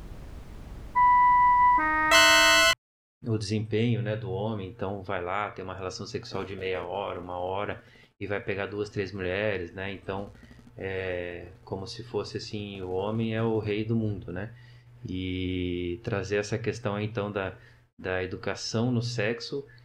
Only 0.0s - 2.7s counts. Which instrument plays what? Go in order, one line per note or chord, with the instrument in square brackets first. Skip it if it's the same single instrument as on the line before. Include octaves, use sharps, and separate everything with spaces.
[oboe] B5
D#4
[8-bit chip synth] E5 C6 F#6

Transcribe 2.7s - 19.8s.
o desempenho, né, do homem, então vai lá, tem uma relação sexual de meia hora, uma hora, e vai pegar duas, três mulheres, né, então é como se fosse assim, o homem é o rei do mundo, né, e trazer essa questão então da da educação no sexo